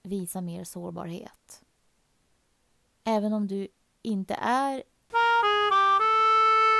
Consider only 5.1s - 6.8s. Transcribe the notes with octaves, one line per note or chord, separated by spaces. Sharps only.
A#4
G#4
G4
A4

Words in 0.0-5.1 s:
visa mer sårbarhet. Även om du inte är